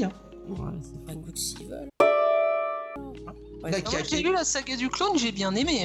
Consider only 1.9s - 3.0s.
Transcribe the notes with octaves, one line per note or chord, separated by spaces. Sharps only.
D5 E5